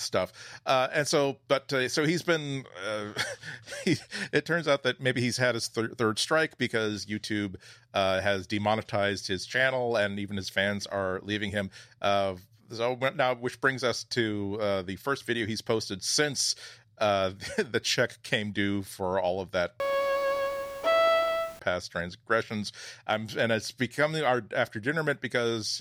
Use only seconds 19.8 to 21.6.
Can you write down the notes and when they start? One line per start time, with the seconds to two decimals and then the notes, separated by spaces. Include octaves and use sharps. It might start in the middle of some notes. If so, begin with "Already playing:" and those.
Already playing: C#5
20.84 E5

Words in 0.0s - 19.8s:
stuff. Uh, and so, but uh, so he's been. Uh, he, it turns out that maybe he's had his thir- third strike because YouTube uh, has demonetized his channel, and even his fans are leaving him. so now, which brings us to the first video he's posted since uh, the check came due for all of that